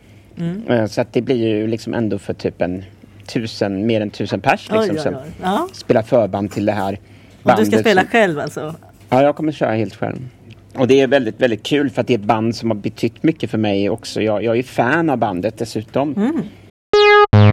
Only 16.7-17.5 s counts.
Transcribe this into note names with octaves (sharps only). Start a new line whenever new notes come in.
G#4
G#2